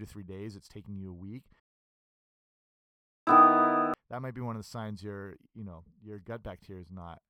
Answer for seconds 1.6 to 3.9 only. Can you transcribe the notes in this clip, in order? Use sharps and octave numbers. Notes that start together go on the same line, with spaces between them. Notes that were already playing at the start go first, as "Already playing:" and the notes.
D#3 B3 E4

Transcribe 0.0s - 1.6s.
three days it's taking you a week.